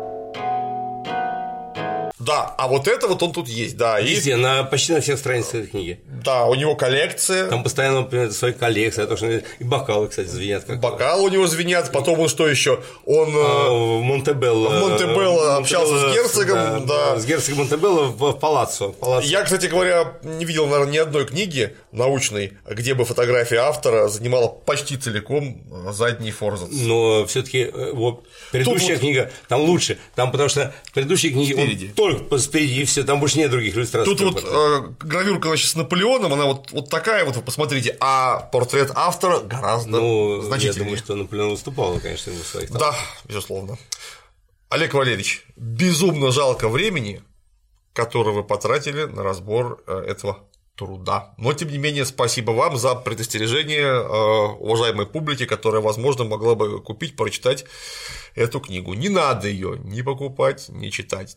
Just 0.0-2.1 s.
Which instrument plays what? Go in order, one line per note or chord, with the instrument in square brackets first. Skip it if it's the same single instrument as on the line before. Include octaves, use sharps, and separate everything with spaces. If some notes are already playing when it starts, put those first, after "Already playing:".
Already playing: [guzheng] A2 F#3 A3 C4 F4
B2 G#3 B3
F3 A#3 D#4 F#4 B4
A2 E3 G#3 B3 D#4